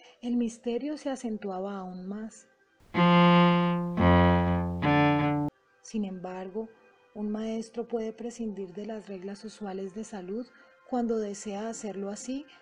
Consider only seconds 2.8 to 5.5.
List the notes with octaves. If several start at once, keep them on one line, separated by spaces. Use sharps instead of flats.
F3
F2
D3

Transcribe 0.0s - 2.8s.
el misterio se acentuaba aún más.